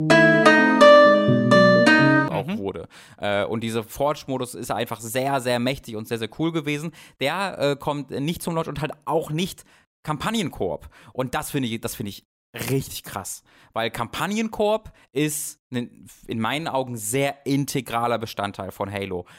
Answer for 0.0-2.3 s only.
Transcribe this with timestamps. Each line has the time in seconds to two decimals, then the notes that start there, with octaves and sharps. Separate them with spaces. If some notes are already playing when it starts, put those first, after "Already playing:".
Already playing: D#3
0.10 A3 E4 E5
0.33 A3
0.45 D#4 D#5
0.58 C4
0.81 D#4 D5
1.05 G#3
1.27 B2
1.51 F#3 D5
1.75 A#3
1.86 D#4 D#5
1.98 C#3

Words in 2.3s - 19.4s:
auch wurde. Äh, und dieser Forge-Modus ist einfach sehr, sehr mächtig und sehr, sehr cool gewesen. Der äh, kommt nicht zum Launch und halt auch nicht Kampagnenkoop. Und das finde ich, das finde ich richtig krass. Weil Kampagnenkoop ist in meinen Augen sehr integraler Bestandteil von Halo.